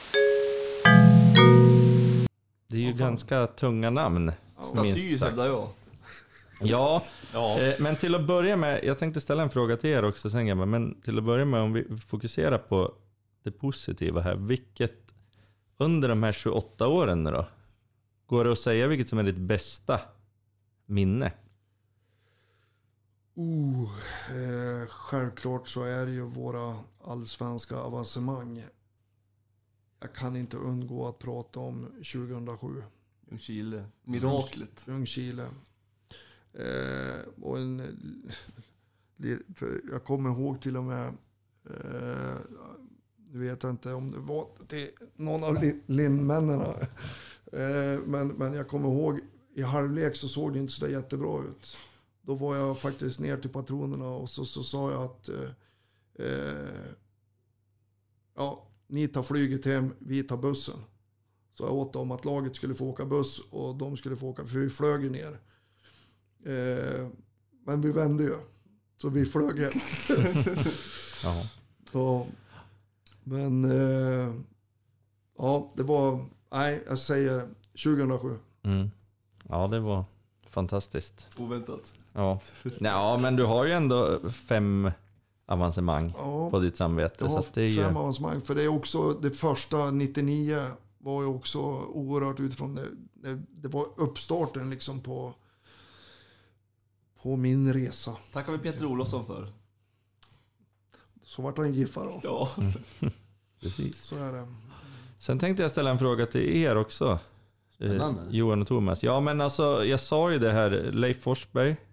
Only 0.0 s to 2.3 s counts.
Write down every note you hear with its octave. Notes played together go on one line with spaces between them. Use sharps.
G#4 C#5
B2 E3 F3 G#3
B2 A#3 F#4 A#4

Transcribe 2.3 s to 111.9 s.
Det är ju ganska tunga namn. Staty hävdar jag. Ja, Ja. eh, men till att börja med, jag tänkte ställa en fråga till er också sen grabbar, men till att börja med om vi fokuserar på det positiva här. Vilket, under de här 28 åren nu då, går det att säga vilket som är ditt bästa minne? oh, eh, självklart så är det ju våra allsvenska avancemang. Jag kan inte undgå att prata om 2007. Ljungskile. Miraklet. Ljungskile. Eh, och en, jag kommer ihåg till och med, eh, nu vet jag inte om det var till någon av li- linnmännen. Eh, men, men jag kommer ihåg, i halvlek så såg det inte så jättebra ut. Då var jag faktiskt ner till patronerna och så, så sa jag att eh, eh, ja, ni tar flyget hem, vi tar bussen. Så jag åt dem att laget skulle få åka buss och de skulle få åka, för vi flög ju ner. Eh, men vi vände ju. Så vi flög hem. Ja. Men eh, ja, det var, nej jag säger 2007. Mm. Ja, det var fantastiskt. Oväntat. Ja. ja, men du har ju ändå fem avancemang Ja. på ditt samvete. Jag Så har att det är ju... fem avancemang. För det är också det första 99 var ju också oerhört utifrån det. Det, det var uppstarten liksom på, på min resa. Tackar vi Peter Olofsson för. Så vart han giffa då. Ja. Precis. Så är det. Sen tänkte jag ställa en fråga till er också. Eh, Spännande. Johan och Thomas. Ja, men alltså, jag sa ju det här. Leif Forsberg,